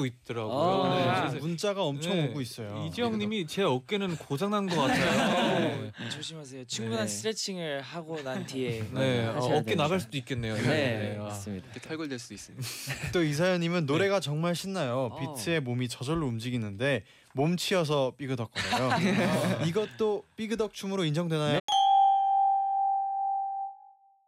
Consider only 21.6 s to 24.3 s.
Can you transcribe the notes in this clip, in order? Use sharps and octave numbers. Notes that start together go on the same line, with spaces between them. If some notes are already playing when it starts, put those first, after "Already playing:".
G5 G#5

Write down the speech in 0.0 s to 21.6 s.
있더라고요. 아, 네, 아, 그래서 문자가 엄청 네. 오고 있어요. 이지영님이 제 어깨는 고장난 것 같아요. 네, 조심하세요. 충분한 네. 스트레칭을 하고 난 뒤에 네, 어, 됩니다. 나갈 수도 있겠네요. 네, 아. 맞습니다. 탈골될 수도 있습니다. 또 이사연님은 노래가 정말 신나요. 어. 비트에 몸이 저절로 움직이는데 몸치여서 삐그덕거려요. 이것도 삐그덕 춤으로 인정되나요?